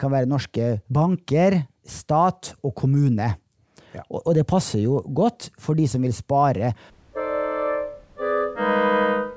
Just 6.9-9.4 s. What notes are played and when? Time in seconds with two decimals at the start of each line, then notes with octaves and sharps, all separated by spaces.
7.14 D#4 A4 C5 D5
8.18 C4 G#4 B4 D5
8.57 D#3 G3 G#3 A#3 D#4 B4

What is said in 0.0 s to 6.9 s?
kan være norske banker, stat og kommune. Ja. Og, det passer jo godt for de som vil spare